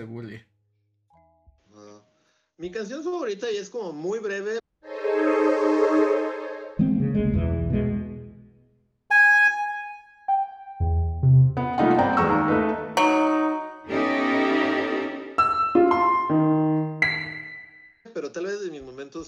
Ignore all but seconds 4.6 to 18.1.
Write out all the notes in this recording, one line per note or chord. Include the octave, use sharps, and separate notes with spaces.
D#4 G#4 A4 C5 C#5 D#5
E3 G#3 B3 C4
C#3 A#3
C2 G#3
B1 E2 E3
B2 G#3
G#5
G5
E2
C3
B3
G3 A3 A#3 D#4 F4 F#5
B3 C4 C5 D5 G5 A#5
E2 G#3 A#5 C#6 E6
D#2
A3 D#4 B4
F#3 D#4
B3 C#4 D#4 E4 G4 A4
E6
F4
C6
D#3
B6